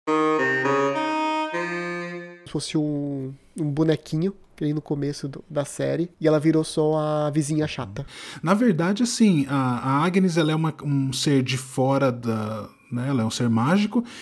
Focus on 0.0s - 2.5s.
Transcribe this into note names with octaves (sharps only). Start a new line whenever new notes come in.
D#3
C3
C#3
D#4
F3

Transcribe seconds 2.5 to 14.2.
se fosse um, um bonequinho, nem no começo do- da série. E ela virou só a vizinha chata. Na verdade, assim, a, a Agnes ela é uma- um ser de fora da. Né, ela é um ser mágico.